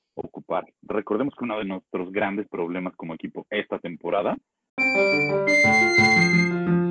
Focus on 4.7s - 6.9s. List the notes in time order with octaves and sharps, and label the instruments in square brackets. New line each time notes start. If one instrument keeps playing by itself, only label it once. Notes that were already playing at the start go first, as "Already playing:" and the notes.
[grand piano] C4 [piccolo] D7
[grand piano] G3
D3
G3
[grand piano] D4 [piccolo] C7
[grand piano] A2
F4
A2
F3
F3
F4
F3